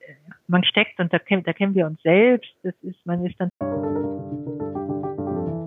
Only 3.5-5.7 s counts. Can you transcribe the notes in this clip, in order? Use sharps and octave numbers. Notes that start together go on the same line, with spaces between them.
G2 C#5
D3 A#4
A4
G2
A#4
G2
D3
D3
D3 A#4
G2 A4
G2 G4
D3 G4
D3 G4
G2 A4
G4
F2 A4
E3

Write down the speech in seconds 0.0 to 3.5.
man steckt und da kennen, da kennen wir uns selbst, das ist, man ist dann